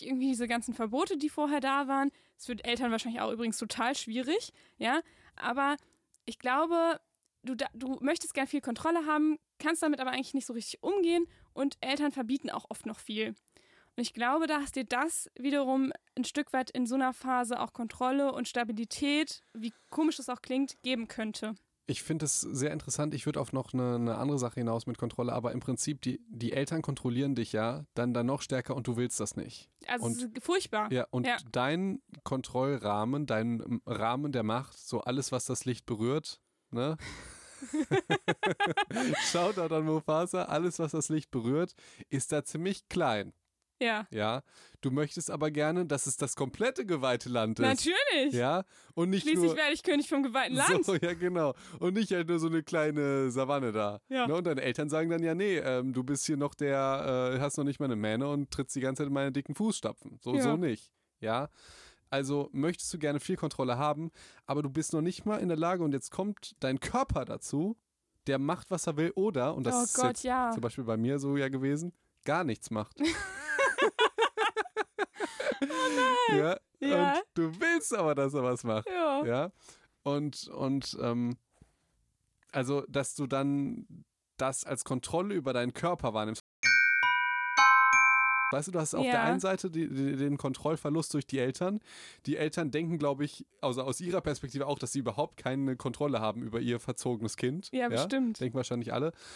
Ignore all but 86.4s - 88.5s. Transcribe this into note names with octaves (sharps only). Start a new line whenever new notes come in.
F#6 G6 A#6 C#7 D7
B5
G#5 C6 E6 G6 C#7
D7